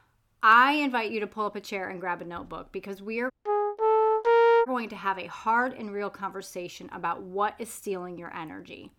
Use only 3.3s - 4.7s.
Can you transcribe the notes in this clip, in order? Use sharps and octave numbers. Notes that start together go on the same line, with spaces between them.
G#4
A4
A#4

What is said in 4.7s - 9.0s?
going to have a hard and real conversation about what is stealing your energy.